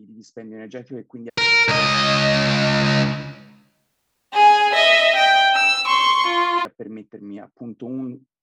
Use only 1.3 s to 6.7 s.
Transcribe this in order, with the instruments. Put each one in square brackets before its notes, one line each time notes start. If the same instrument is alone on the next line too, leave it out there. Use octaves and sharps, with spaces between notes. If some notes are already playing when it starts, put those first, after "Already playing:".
[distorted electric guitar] A#4
C#2 D#5
[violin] G#4 G#5
D#5 E5
G5
E6
C6 C#6
F4